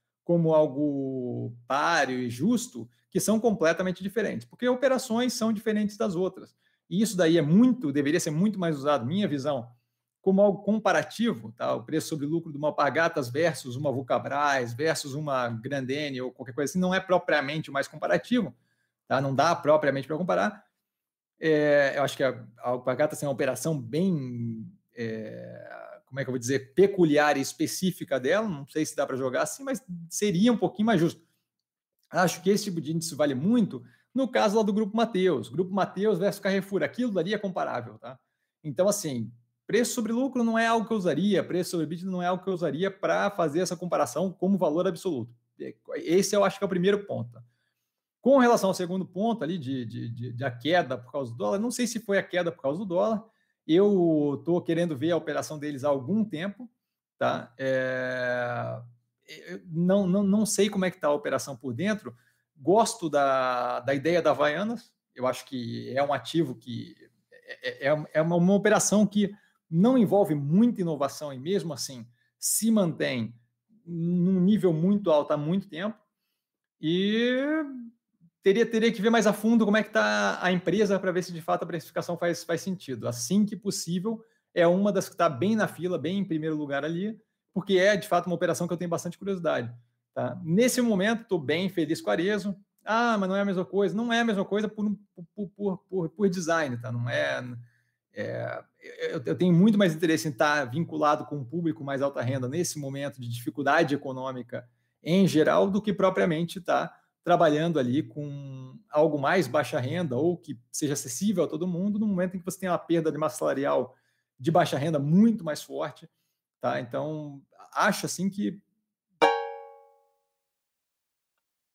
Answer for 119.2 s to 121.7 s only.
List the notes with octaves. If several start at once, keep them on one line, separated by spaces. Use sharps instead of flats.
A#4 C#5 G5 G#5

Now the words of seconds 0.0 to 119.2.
como algo páreo e justo, que são completamente diferentes, porque operações são diferentes das outras. E isso daí é muito, deveria ser muito mais usado, minha visão, como algo comparativo, tá? O preço sobre lucro de uma Pagatas versus uma Vulcabras versus uma Grandene ou qualquer coisa assim, não é propriamente o mais comparativo, tá? Não dá propriamente para comparar. É, eu acho que a, a Alpagatas tem uma operação bem é, como é que eu vou dizer, peculiar e específica dela, não sei se dá para jogar assim, mas seria um pouquinho mais justo. Acho que esse tipo de índice vale muito no caso lá do Grupo Mateus. Grupo Mateus versus Carrefour, aquilo daria é comparável, tá? Então, assim, preço sobre lucro não é algo que eu usaria, preço sobre EBITDA não é algo que eu usaria para fazer essa comparação como valor absoluto. Esse eu acho que é o primeiro ponto. Tá? Com relação ao segundo ponto ali de, de, de, de a queda por causa do dólar, não sei se foi a queda por causa do dólar, eu estou querendo ver a operação deles há algum tempo, tá? É, não, não, não sei como é que está a operação por dentro. Gosto da, da ideia da Havaianas. Eu acho que é um ativo que é, é, é uma, uma operação que não envolve muita inovação e mesmo assim se mantém num nível muito alto há muito tempo. E teria, teria que ver mais a fundo como é que está a empresa para ver se de fato a precificação faz, faz sentido. Assim que possível, é uma das que está bem na fila, bem em primeiro lugar ali, porque é de fato uma operação que eu tenho bastante curiosidade. Tá? Nesse momento, estou bem feliz com a Arezo. Ah, mas não é a mesma coisa. Não é a mesma coisa por, por, por, por, por design, tá? Não é. é eu, eu, tenho muito mais interesse em estar tá vinculado com um público mais alta renda nesse momento de dificuldade econômica em geral do que propriamente estar tá trabalhando ali com algo mais baixa renda ou que seja acessível a todo mundo no momento em que você tem uma perda de massa salarial de baixa renda muito mais forte, tá? Então, acho assim que